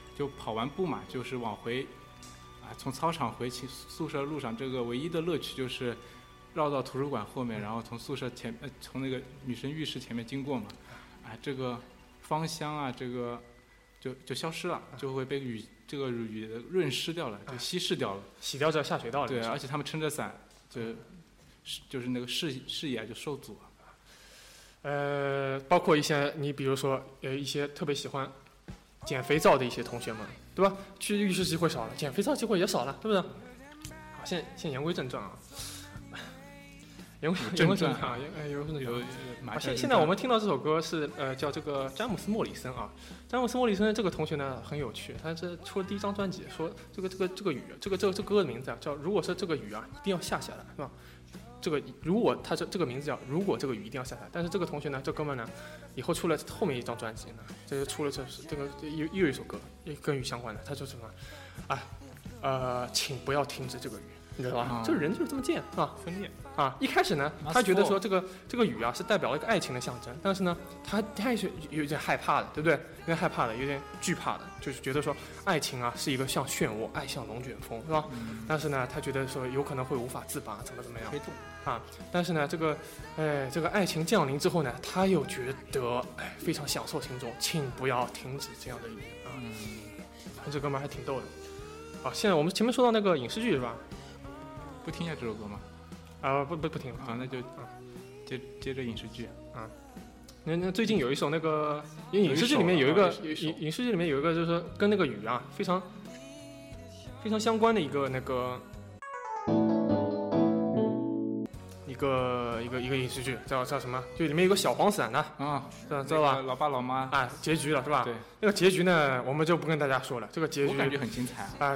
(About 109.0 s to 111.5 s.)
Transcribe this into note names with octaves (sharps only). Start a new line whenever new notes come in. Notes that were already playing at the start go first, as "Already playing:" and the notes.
C#5
B4
A4
G#4
A2 E3 B3 D4 F#4
C#4 E4
G#2 G#3 B3 D4
D4
A2 E3 B3 C#4 E4
B2 A3